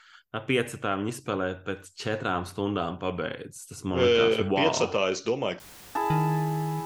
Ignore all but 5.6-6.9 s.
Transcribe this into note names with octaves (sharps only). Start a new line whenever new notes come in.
E4 G#4 A5
D#3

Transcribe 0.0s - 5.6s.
Piecetā viņi izspēlēja pēc četrām stundām pabeigts. Tas man liekas, wow. Piecetā es domāju,